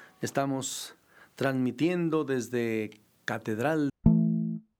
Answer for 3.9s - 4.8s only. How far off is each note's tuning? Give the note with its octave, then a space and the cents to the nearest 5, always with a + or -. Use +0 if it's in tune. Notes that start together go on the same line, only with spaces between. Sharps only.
E3 +15 A3 +0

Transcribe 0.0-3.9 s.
Estamos transmitiendo desde Catedral